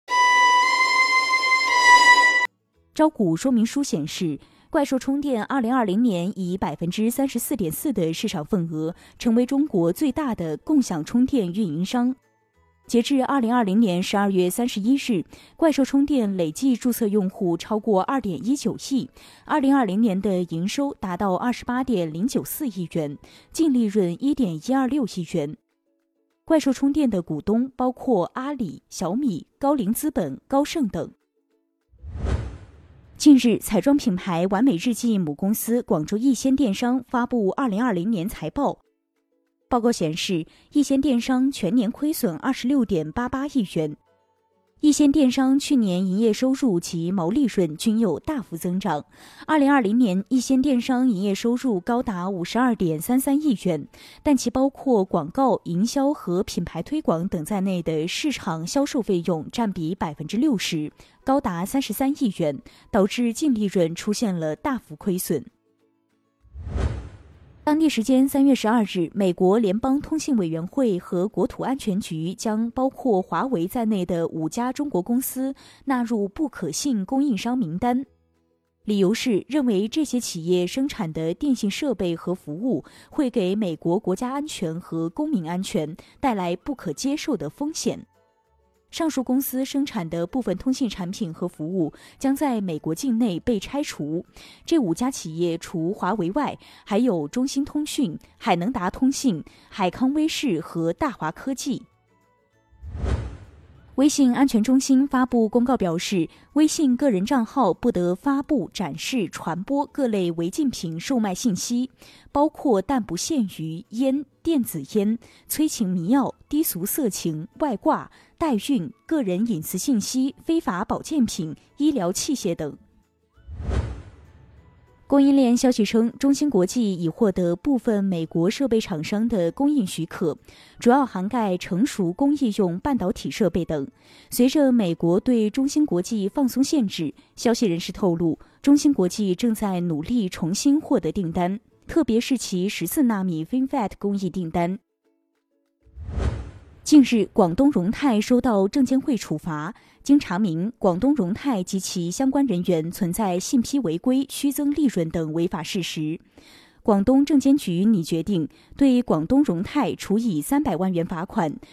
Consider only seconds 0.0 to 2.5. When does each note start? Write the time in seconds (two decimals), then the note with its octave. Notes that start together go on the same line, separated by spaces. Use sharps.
0.10 B5
0.62 C6
1.68 B5